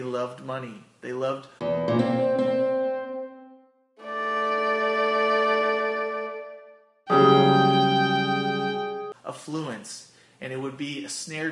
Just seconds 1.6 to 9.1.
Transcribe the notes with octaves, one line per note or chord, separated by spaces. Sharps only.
E2
A#2
C4
C4
A3 D5
C#3 F#3 G3 G#4 G5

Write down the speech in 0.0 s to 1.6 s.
loved money, they loved